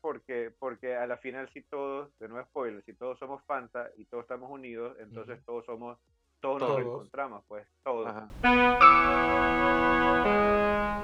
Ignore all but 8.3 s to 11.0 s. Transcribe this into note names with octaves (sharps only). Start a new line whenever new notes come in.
B3
E3 B3 C#5 D6 E6 C#7
G#3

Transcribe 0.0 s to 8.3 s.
porque, porque a la final si todos, de nuevo spoiler, si todos somos Fanta y todos estamos unidos, entonces todos somos, todos, Todos. nos encontramos, pues, todos, Ajá.